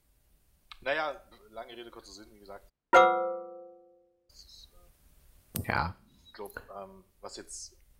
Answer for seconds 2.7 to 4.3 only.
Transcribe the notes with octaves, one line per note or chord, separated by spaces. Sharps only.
F4 B4 C5 F#5 D6 E6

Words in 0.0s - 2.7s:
naja, lange Rede, kurzer Sinn, wie gesagt.